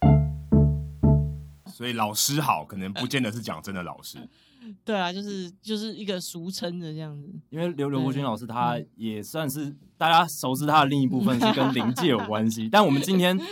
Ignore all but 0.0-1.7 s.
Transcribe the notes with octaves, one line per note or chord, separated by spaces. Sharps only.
D2 D3 A3 F5
D2 D3 A3
D2 D3 A3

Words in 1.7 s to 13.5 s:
所以老师好，可能不见得是讲真的老师。对啊，就是就是一个俗称的这样子。因为刘刘国军老师，他也算是大家熟知他的另一部分是跟灵界有关系。但我们今天